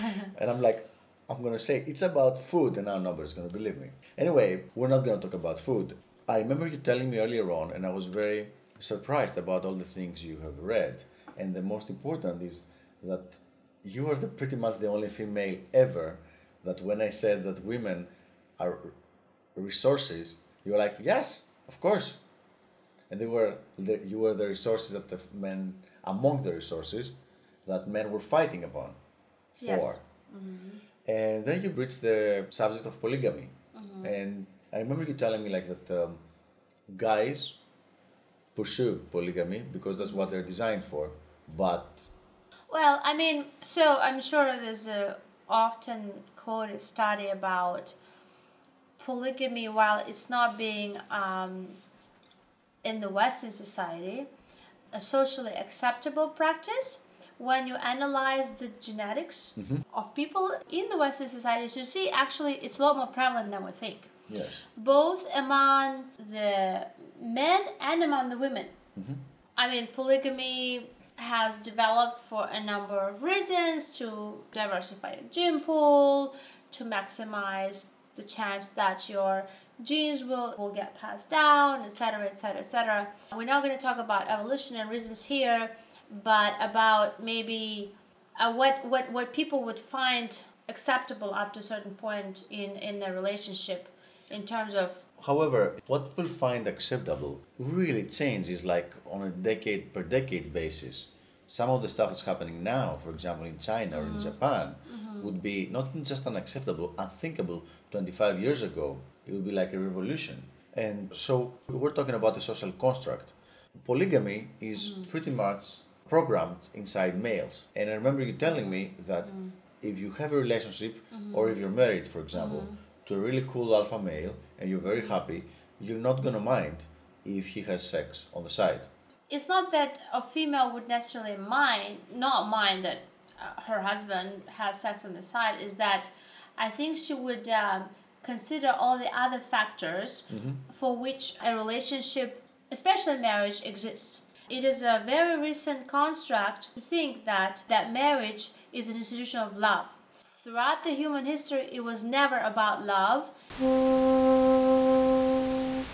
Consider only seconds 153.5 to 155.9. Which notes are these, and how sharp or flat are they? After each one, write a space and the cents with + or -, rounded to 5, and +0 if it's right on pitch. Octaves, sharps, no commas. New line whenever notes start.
C4 +0